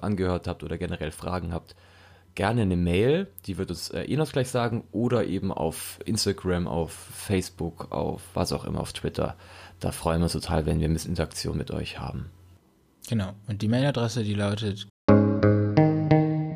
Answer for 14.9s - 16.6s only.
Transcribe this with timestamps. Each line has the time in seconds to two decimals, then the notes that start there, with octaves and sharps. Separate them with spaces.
15.08 G#2 G#3 C#4
15.43 G#2
15.77 D#3
16.11 D#3